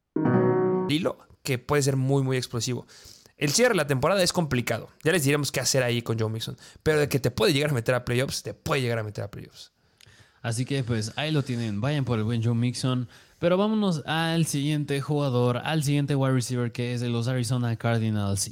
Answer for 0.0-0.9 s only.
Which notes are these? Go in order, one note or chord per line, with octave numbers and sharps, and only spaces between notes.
D#3
B2
F#3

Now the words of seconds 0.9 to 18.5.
hilo, que puede ser muy, muy explosivo. El cierre de la temporada es complicado. Ya les diremos qué hacer ahí con Joe Mixon. Pero de que te puede llegar a meter a playoffs, te puede llegar a meter a playoffs. Así que pues ahí lo tienen. Vayan por el buen Joe Mixon. Pero vámonos al siguiente jugador, al siguiente wide receiver que es de los Arizona Cardinals.